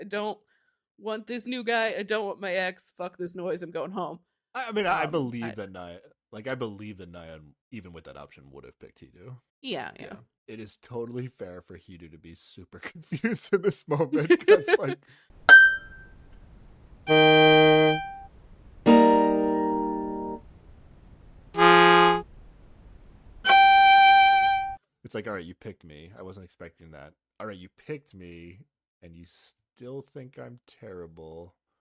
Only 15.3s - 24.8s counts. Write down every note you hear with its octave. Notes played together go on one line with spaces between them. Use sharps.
G6
D#3 G5
G3 A#3 D#4 A#4 G#5 A#5
F3 G#4
G5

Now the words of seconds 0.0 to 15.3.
I don't want this new guy. I don't want my ex. Fuck this noise. I'm going home. I, mean, I Um, believe I- that Nia, like I believe that Nia, even with that option, would have picked Hidu. Yeah, yeah. It is totally fair for Hidu to be super confused in this moment because, like,